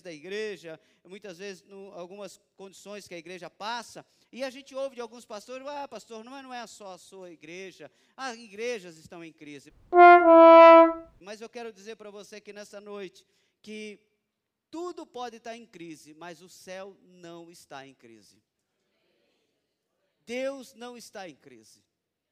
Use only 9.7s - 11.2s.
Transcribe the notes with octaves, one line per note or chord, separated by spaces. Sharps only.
F4
E4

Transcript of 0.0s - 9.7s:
da igreja, muitas vezes em algumas condições que a igreja passa, e a gente ouve de alguns pastores: "Ah, pastor, não é, não é só a sua igreja. As igrejas estão em crise".